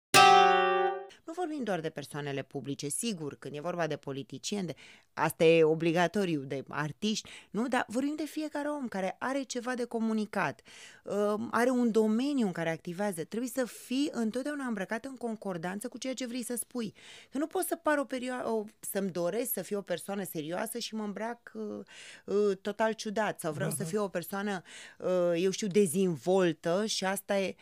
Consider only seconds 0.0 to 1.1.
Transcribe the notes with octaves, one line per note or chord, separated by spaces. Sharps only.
F#3 G4